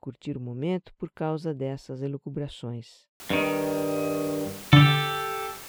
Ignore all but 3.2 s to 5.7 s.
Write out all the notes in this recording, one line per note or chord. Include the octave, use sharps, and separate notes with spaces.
G2 D#3
D3 G4 A4